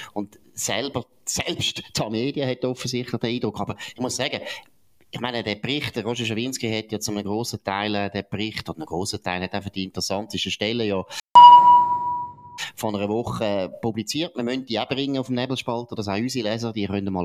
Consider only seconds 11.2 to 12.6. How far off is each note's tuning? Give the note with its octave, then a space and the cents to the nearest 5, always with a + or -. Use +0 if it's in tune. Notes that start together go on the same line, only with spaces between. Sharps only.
B5 -30